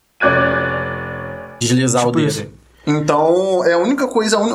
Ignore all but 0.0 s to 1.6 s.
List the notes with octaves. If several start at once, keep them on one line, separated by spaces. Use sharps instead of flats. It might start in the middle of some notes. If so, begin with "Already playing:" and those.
F1 C#4 D5 F#6 G#6 D#7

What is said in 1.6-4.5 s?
deslizar Tipo o dedo. isso. Então, é a única coisa,